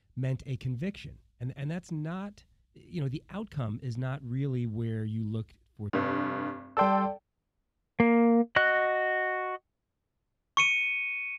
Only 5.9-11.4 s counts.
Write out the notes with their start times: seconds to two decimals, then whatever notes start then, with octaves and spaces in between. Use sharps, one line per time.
5.93 F1 G2
6.77 G3 A4 D5 G5 C6 E6
8.00 A#3
8.56 F#4 D#5 F#6
10.57 C#6 C#7 D#7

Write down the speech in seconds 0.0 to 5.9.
meant a conviction. And, and that's not, you know, the outcome is not really where you look for